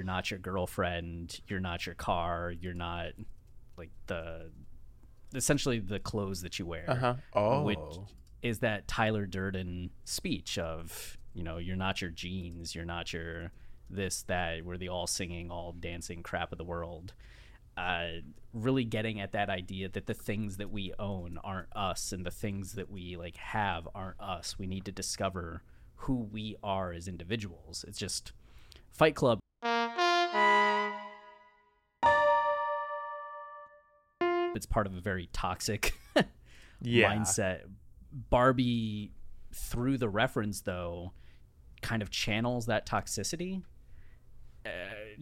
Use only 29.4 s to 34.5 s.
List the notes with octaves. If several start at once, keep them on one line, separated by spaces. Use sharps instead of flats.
A#3
F4
G#3 B5
D5 A#5
F4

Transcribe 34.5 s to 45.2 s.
it's part of a very toxic yeah. mindset barbie through the reference though kind of channels that toxicity uh,